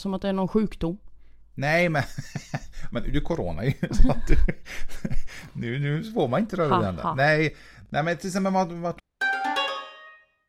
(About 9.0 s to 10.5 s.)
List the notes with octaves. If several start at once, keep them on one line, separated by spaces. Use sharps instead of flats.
G5
F5
D4
C#5
D#5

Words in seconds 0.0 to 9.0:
som att det är någon sjukdom. Nej men, men du är corona ju. Så att du, nu, nu får man inte röra andra. ha. Nej, nej men till exempel man har varit